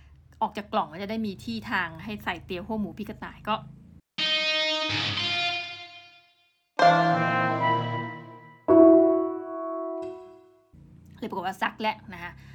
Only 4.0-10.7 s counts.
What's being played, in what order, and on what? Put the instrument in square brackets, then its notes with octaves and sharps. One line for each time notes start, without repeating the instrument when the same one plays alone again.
[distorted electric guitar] D#4
G#2 C#3
F5 C6
[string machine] E3 E5 [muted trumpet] D4 [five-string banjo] C5 F5
[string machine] A#2 D#3 E4 [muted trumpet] C4
[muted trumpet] B5
[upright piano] E4 F#4